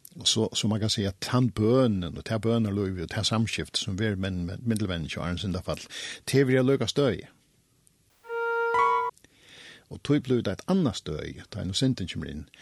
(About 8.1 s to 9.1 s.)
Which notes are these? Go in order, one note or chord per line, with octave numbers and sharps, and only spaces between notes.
A#4
B5 C#6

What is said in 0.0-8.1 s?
så, så man kan säga att han bönen och ta bönen lov och ta samskift som vi men, men, middelmänniska är en synda fall till vi lukka stöj